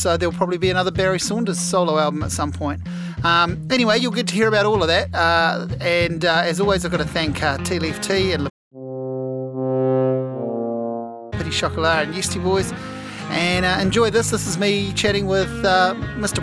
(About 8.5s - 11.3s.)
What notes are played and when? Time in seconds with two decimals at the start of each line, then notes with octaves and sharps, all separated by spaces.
8.74 C3
9.53 C3
10.34 A#2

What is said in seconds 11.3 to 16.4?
Petit Chocolat and Yeastie Boys. And uh, enjoy this. This is me chatting with uh, Mr.